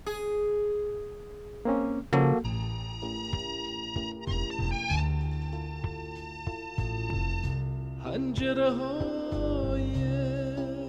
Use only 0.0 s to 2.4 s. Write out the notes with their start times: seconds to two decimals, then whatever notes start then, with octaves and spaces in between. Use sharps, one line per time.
0.06 G#4
1.65 A#3 C4 C#4
2.13 C#3 F3 A#3 F#4 A4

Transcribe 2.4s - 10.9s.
پنجره های